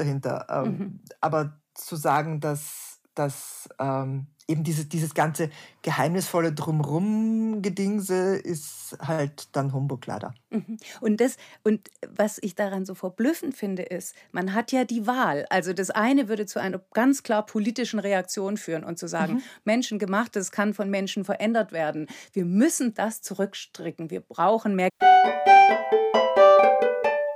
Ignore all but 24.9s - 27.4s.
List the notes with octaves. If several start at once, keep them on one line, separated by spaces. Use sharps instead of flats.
G4 F#5
D5 F#5 B5
G4 G5
C5 E5 B5
A4
C5 E5 B5
G4 D5
C5 G5
B4
D5 A5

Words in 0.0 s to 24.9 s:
dahinter. Ähm, mhm. Aber zu sagen, dass, dass ähm, eben dieses, dieses ganze geheimnisvolle Drumrum-Gedingse ist halt dann Humbug leider. Mhm. Und, das, und was ich daran so verblüffend finde, ist, man hat ja die Wahl. Also das eine würde zu einer ganz klar politischen Reaktion führen und zu sagen, mhm. Menschengemachtes kann von Menschen verändert werden. Wir müssen das zurückstricken. Wir brauchen mehr